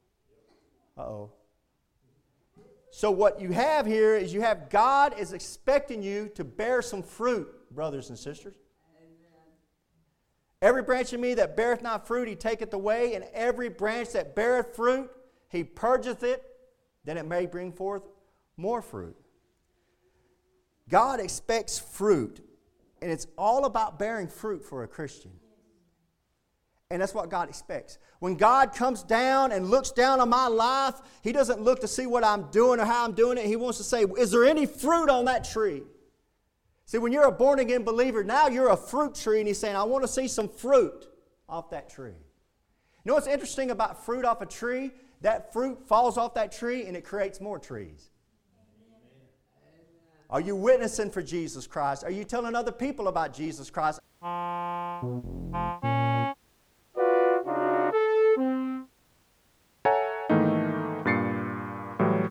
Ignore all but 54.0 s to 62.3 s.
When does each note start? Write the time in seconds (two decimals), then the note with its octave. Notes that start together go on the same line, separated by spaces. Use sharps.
54.24 F3
55.02 B2
55.24 F1
55.54 F3
55.83 A#2 C#4
56.97 F4 F#4 B4 D5
57.44 C#3 D4 D#4 F4 F#4
57.91 A4
58.37 C4
59.85 A4 C#5 E5 F#5 G#5 A#5
60.29 G#2 D#3 E3 A3 A#3 D#4
61.05 G2 A#2 A6 C7 C#7
61.99 A2 E3 F#3 G3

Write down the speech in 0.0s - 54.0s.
Uh oh. So, what you have here is you have God is expecting you to bear some fruit, brothers and sisters. Amen. Every branch in me that beareth not fruit, he taketh away, and every branch that beareth fruit, he purgeth it, that it may bring forth more fruit. God expects fruit, and it's all about bearing fruit for a Christian. And that's what God expects. When God comes down and looks down on my life, He doesn't look to see what I'm doing or how I'm doing it. He wants to say, Is there any fruit on that tree? See, when you're a born again believer, now you're a fruit tree, and He's saying, I want to see some fruit off that tree. You know what's interesting about fruit off a tree? That fruit falls off that tree and it creates more trees. Are you witnessing for Jesus Christ? Are you telling other people about Jesus Christ?